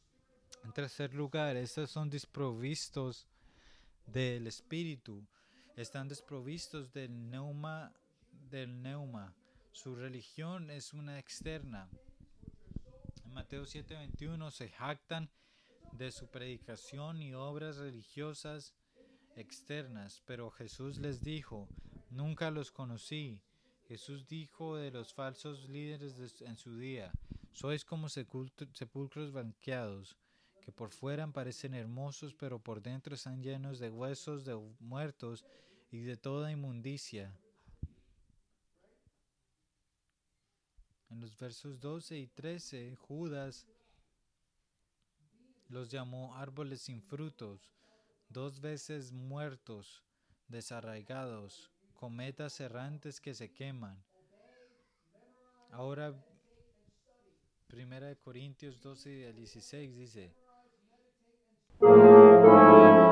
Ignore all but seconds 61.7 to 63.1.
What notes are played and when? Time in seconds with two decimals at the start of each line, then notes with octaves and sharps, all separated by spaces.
61.82 A2 F3 A#3 G#4
62.43 G#2 F3 A3 C#4 E4 A4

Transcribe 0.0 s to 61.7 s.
En tercer lugar, estos son desprovistos del espíritu, están desprovistos del neuma, del neuma. Su religión es una externa. En Mateo 7:21 se jactan de su predicación y obras religiosas externas, pero Jesús les dijo, nunca los conocí. Jesús dijo de los falsos líderes en su día, sois como sepulcros banqueados, que por fuera parecen hermosos, pero por dentro están llenos de huesos de muertos y de toda inmundicia. En los versos 12 y 13, Judas los llamó árboles sin frutos, dos veces muertos, desarraigados, cometas errantes que se queman. Ahora, Primera de Corintios 12 y 16 dice,